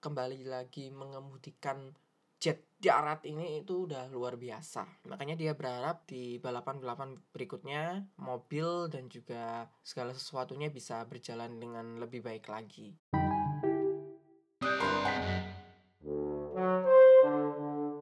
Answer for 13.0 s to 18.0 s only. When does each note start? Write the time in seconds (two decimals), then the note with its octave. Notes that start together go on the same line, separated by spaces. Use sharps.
13.13 F2 D3 G3 D#4 G5 B5
13.31 G#5
13.46 D3
13.63 E4 G4
14.62 G3 C4 D5 D#6 F#6 G6
14.80 G1 E4 A#4 B5 C6
15.05 G#3 F#5 B6
15.21 F#2
16.03 D2
16.53 F#3
16.85 C5
17.22 D3
17.57 D3